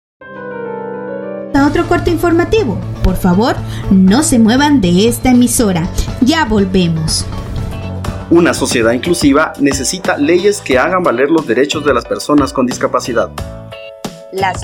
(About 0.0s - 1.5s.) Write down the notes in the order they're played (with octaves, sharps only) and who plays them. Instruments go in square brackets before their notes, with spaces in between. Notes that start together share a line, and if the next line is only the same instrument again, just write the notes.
[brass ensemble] C3 D#3 G3 [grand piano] C5
[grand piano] B4
A#4
A4
B4
B4
C#5
D5
C#5